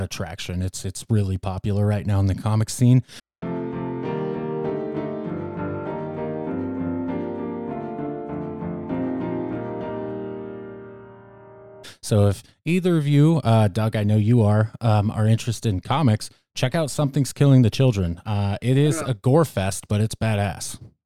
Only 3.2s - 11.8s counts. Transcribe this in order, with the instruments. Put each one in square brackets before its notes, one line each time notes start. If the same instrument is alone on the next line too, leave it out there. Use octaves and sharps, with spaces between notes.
[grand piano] C3 F3 A3
C3 F3 A3
D#3 G3 A#3
D#3 G3 A#3
D3 A3 D#4 G4
D3 A3 D#4 G4
G2 D3 F3
G2 D3 F3
D#3 A#3 D#4 G4
D#3 A#3 D#4 G4
G2 F3 C4
G2 F3 C4
F3 A#3 D4 G4
F3 A#3 D4 G4
D3 A3 D4 F4
D3 A3 D4 F4
F2 D3 F3 A3
F2 D3 F3 A3
A#2 F3 C4 D#4 G4
A#2 F3 C4 D#4 G4
A#2 G3 A#3 D#4
A#2 G3 A#3 D#4